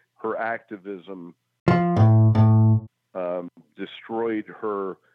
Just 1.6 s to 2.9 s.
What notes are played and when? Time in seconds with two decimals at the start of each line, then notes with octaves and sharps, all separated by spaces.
1.68 F3
1.96 A2
2.35 A2